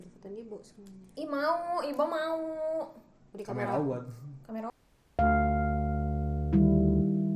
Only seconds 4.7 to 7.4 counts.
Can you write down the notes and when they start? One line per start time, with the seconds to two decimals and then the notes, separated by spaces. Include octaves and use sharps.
5.19 D2 F5
6.53 D#3 G3 E4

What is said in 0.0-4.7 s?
difotoin ibu semuanya Ih mau, ibo mau. Di kamera kamera obat Kamera